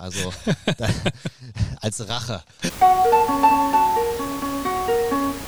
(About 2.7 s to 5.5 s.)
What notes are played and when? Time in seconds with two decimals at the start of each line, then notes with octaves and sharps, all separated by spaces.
2.81 F#4 F#5
3.04 A#4
3.12 A5
3.28 C#4
3.43 A5
3.50 C#4
3.73 F#4 A5
3.96 A#4
4.19 C#4
4.42 C#4
4.65 F#4 F#5
4.88 A#4
5.11 C#4